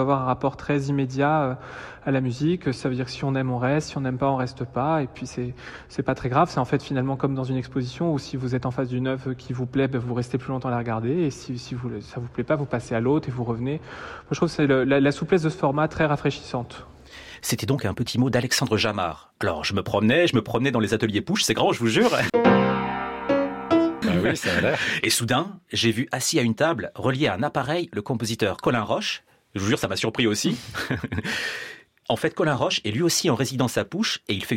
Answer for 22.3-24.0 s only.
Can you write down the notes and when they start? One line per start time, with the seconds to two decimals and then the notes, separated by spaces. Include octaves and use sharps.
22.34 A#3
22.44 C2 C3 G3 A#3 C4
23.29 C#4
23.71 E4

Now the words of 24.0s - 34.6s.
Oui, ça a l'air. Et soudain, j'ai vu assis à une table, relié à un appareil, le compositeur Colin Roche. Je vous jure, ça m'a surpris aussi. en fait, Colin Roche est lui aussi en résidence à Pouche et il fait